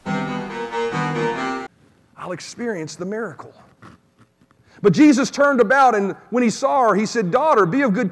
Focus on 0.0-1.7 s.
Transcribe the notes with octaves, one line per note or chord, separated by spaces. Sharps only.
C3 D#3 G3 B3 D4 F#4
B2
A#2
A#2
B2 D#3 G3 B3 D4 F#4
A#2
C3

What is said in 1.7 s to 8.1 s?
I'll experience the miracle. But Jesus turned about, and when he saw her, he said, Daughter, be of good